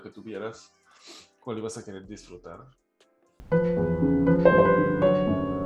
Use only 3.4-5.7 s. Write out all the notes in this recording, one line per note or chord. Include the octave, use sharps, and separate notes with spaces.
F3 B4
E2
C#3
F3 B4
C5
G2
C5
B4
D3
F#3 C#5
F#2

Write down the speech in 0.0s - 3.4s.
que tuvieras cuál ibas a querer disfrutar.